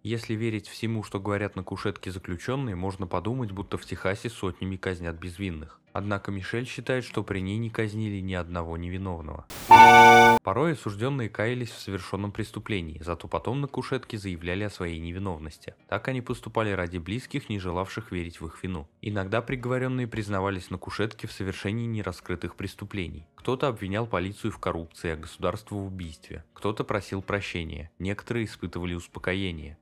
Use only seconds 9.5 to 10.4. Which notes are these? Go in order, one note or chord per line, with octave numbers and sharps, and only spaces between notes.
A#2 F#5 A5 D6